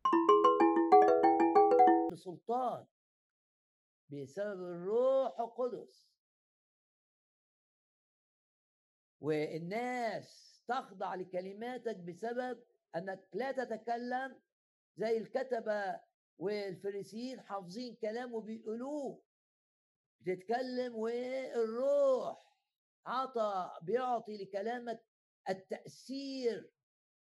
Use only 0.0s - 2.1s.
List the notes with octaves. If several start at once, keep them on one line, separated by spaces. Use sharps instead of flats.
C6
E4 B5
G#4 C6
B4 C6
E4 G#5
E4
G#4 F#5
D#5
B4 E5
E4 G5
E4 G#5
G#4 G5
B4
F#5
E4